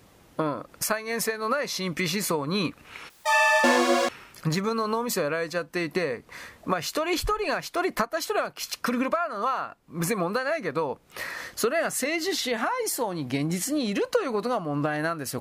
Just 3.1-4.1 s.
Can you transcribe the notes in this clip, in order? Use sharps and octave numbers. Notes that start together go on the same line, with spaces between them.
D#5 A5 D6
B3 F4 C#5